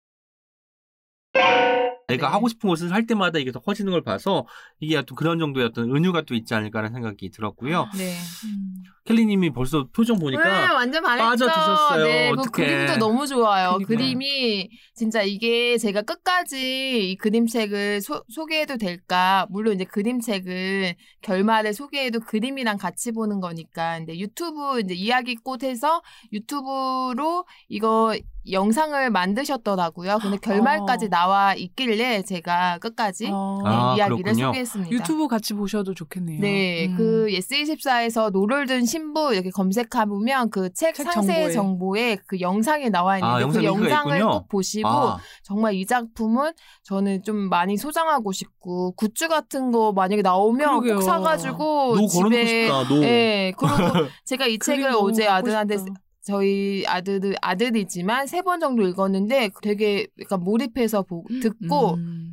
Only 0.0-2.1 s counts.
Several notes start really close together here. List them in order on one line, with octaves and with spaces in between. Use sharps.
C5 F#5 C6 A#5 B4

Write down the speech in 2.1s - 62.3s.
내가 네. 하고 싶은 것을 할 때마다 이게 더 커지는 걸 봐서 이게 어떤 그런 정도의 어떤 은유가 또 있지 않을까라는 생각이 들었고요. 네. 음. 캘리님이 벌써 표정 보니까 네, 완전 반했죠. 빠져드셨어요. 네, 그. 그림도 너무 좋아요. 그러니까요. 그림이 진짜 이게 제가 끝까지 이 그림책을 소, 소개해도 될까? 물론 이제 그림책을 결말에 소개해도 그림이랑 같이 보는 거니까. 근데 유튜브 이제 이야기꽃에서 유튜브로 이거 영상을 만드셨더라고요. 근데 결말까지 어. 나와 있길래 제가 끝까지 어. 네, 아, 이야기를 그렇군요. 소개했습니다. 유튜브 같이 보셔도 좋겠네요. 네, 음. 그 예스24에서 노를 든 신부 이렇게 검색해보면 그 책 책 상세 정보에. 정보에 그 영상이 나와 있는데 아, 영상 그 영상을 있군요. 꼭 보시고 아, 정말 이 작품은 저는 좀 많이 소장하고 싶고 굿즈 같은 거 만약에 나오면 그러게요. 꼭 사가지고 노 걸어놓고 집에 싶다. 노. 네, 그리고 제가 이 책을 어제 아들한테 싶다. 저희 아들 아들이지만 세 번 정도 읽었는데 되게 약간 몰입해서 보, 듣고 음.